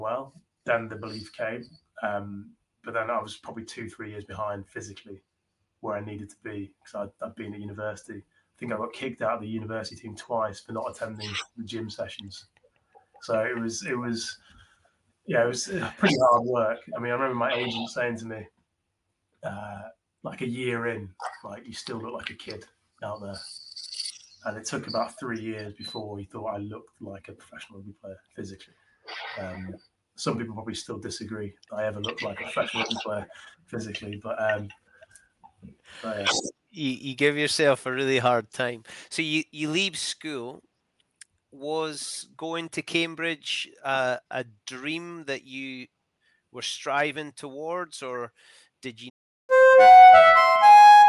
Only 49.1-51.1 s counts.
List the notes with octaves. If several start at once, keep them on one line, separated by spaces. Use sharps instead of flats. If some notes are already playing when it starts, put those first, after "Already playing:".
C5
F#5
E5
C6
G#5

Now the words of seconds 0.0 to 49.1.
well, then the belief came. Um, but then I was probably two, three years behind physically where I needed to be because I'd, I'd, been at university. I think I got kicked out of the university team twice for not attending the gym sessions. So it was, it was, yeah, it was pretty hard work. I mean, I remember my agent saying to me, uh, like a year in, like you still look like a kid out there and it took about three years before he thought I looked like a professional rugby player physically. Um, some people probably still disagree that I ever looked like a professional rugby player physically, but, um, but yeah. you, you give yourself a really hard time. So you, you leave school. Was going to Cambridge uh, a dream that you were striving towards, or did you